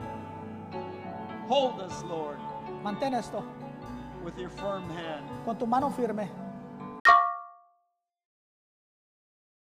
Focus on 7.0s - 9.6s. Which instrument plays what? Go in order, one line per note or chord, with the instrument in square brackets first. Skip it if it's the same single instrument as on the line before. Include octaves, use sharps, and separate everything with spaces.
[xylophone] F5 C#6 D6 F6 A#6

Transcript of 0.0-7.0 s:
Hold us, Lord, Mantén esto with your firm hand, con tu mano firme.